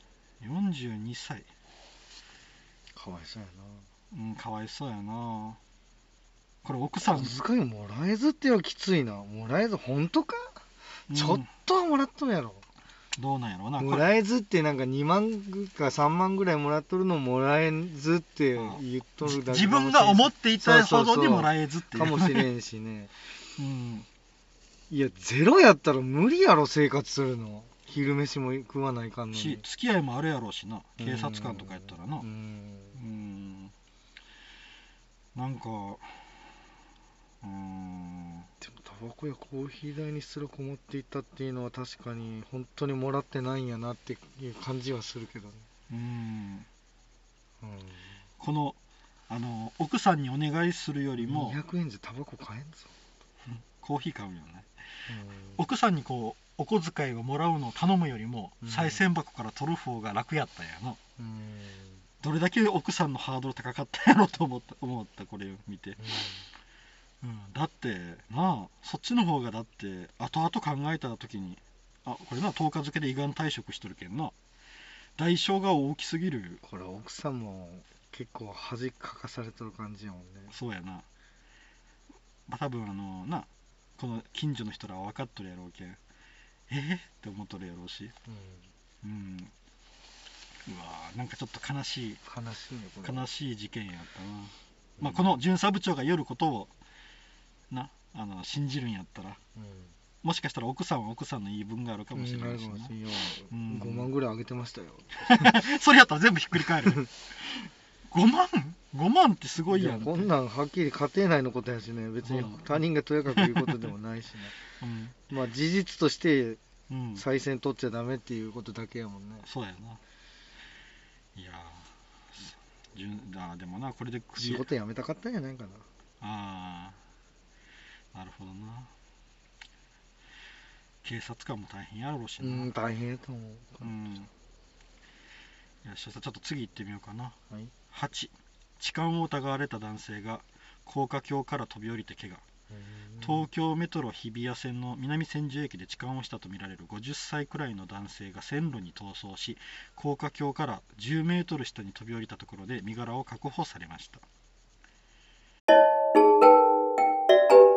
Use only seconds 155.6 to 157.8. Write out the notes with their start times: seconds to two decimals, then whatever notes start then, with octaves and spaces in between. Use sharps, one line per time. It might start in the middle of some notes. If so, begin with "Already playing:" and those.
155.68 E4 C#5 D#5 A5
156.15 D#4 G#4 A5
156.42 A#4 B4 G5 A5
156.98 G5
157.29 F#4 D5 E5
157.50 G4 B4 G#5 A#5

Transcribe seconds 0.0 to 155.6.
42歳。かわいそうやうんかわいそうやな。これ奥さなん。小遣いもらえずってはきついな。もらえず本当か、うん。ちょっとはもらっとんやろどうなんやろうな。もらえずってなんか2万 か3万ぐらいもらっとるのもらえずって言っとるだけ自分が思っていたほどにもらええずっていう。かもしれんしね。うん。いやゼロやったら無理やろ生活するの。昼飯も食わないかんのしに付き合いもあるやろうしな。警察官とかやったらな。ううん。んなんかうーんバコやコーヒー代にすら困っていったっていうのは確かに本当にもらってないんやなっていう感じはするけどね。うん。うん。この あの奥さんにお願いするよりも200円じゃタバコ買えんぞ、コーヒー買うよね。うん。奥さんにこうお小遣いをもらうのを頼むよりもうん。賽銭箱から取る方が楽やったんやなうん。どれだけ奥さんのハードル高かったんやろと思った思ったこれを見て、うん、だってなあそっちの方がだって後々考えた時に あこれな10日付けで胃がん退職しとるけんな。代償が大きすぎる。これ奥さんも結構恥かかされとる感じやもんね。そうやな、まあ、多分あのなこの近所の人らは分かっとるやろうけん。えー、って思っとるやろうし。うん。うわーなんかちょっと悲しい。悲しいねこれ悲しい事件やったな、まあ、この巡査部長が夜ことをなあの信じるんやったらうん。もしかしたら奥さんは奥さんの言い分があるかもしれないしな、うんあるかもしれんようん。5万ぐらいあげてましたよ。それやったら全部ひっくり返る。5万 ?5 万ってすごいいやんやこんなんはっきり家庭内のことやしね。別にうん。他人がとやかく言うことでもないしね。うん、まあ事実としてうん、再選取っちゃダメっていうことだけやもんね。そうやな。いやー順あでもなこれで仕事辞めたかったんじゃないかな。ああなるほどな。警察官も大変やろうしな。うん大変やと思ううん。よしちょっと次行ってみようかな。はい。8痴漢を疑われた男性が高架橋から飛び降りて怪我。東京メトロ日比谷線の南千住駅で痴漢をしたとみられる50歳くらいの男性が線路に逃走し 高架橋から10メートル下に飛び降りたところで身柄を確保されました